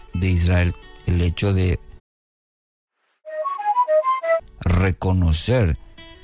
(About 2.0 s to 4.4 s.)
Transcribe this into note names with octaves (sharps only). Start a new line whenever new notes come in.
D#5
C#6
G#5
B5
D#5
C6
E5